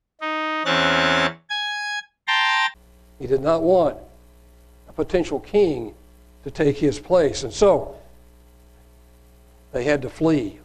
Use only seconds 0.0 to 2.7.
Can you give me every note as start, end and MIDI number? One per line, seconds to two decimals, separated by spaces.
0.21 0.63 63
0.65 1.26 40
0.65 1.26 60
0.65 1.26 61
0.65 1.26 73
0.65 1.26 90
0.65 1.26 93
1.50 1.99 80
1.50 1.99 92
2.27 2.66 79
2.27 2.66 81
2.27 2.66 82
2.27 2.66 84
2.27 2.66 93